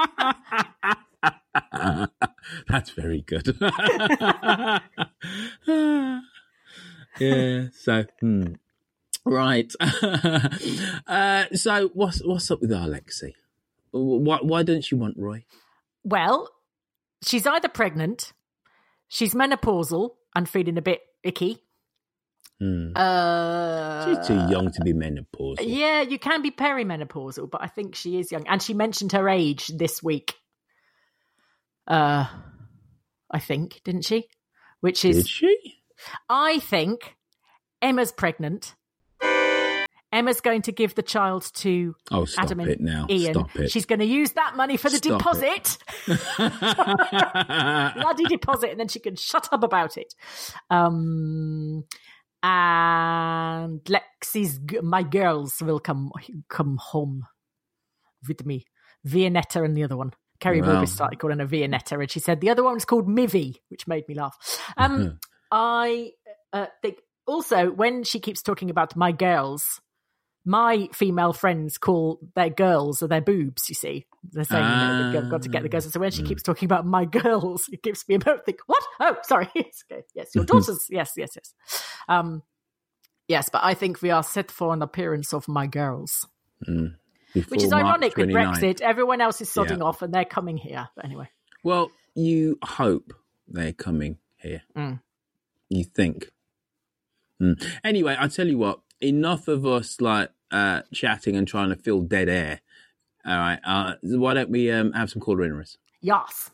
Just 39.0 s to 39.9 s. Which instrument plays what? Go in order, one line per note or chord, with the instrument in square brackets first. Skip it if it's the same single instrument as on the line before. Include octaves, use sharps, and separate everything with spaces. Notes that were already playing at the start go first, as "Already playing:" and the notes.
[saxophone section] C3 D4 D#4 [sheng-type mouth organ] B4 C5 [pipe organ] D5 G5 B5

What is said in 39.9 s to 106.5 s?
Emma's going to give the child to Oh, stop Adam and it now! Ian. Stop it! She's going to use that money for the Stop deposit. Bloody deposit, and then she can shut up about it. Um, and Lexi's, my girls will come come home with me. Vianetta and the other one. Kerry Wow. Started calling her Vianetta, and she said the other one's called Mivy, which made me laugh. Mm-hmm. Um, I uh, think also when she keeps talking about my girls, my female friends call their girls or their boobs. You see, they're saying you know, got to get the girls. So when she keeps talking about my girls, it gives me a moment. Think what? Oh, sorry. Yes, okay. yes, your daughters. yes, yes, yes. Um, yes, but I think we are set for an appearance of my girls, Before which is March ironic with Brexit. Everyone else is sodding Yeah. off, and they're coming here. But anyway, Well, you hope they're coming here. Mm. You think. Hmm. Anyway, I tell you what. Enough of us like uh, chatting and trying to fill dead air. All right. Uh, why don't we um, have some caller inners? yes.